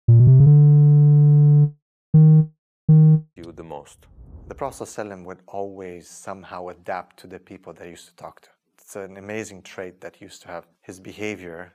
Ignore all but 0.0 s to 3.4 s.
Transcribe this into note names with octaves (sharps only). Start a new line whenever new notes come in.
A#2
B2
C3
C#3
D3
D#3
D#3